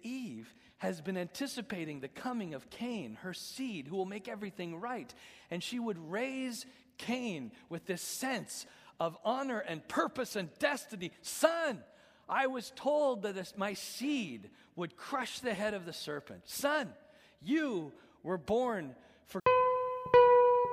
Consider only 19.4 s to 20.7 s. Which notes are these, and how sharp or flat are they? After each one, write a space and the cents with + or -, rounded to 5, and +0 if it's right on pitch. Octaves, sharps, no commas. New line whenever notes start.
B4 +40
B4 -15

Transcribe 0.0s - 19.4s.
Eve has been anticipating the coming of Cain, her seed, who will make everything right, and she would raise Cain with this sense of honor and purpose and destiny, son, I was told that my seed would crush the head of the serpent. Son, you were born for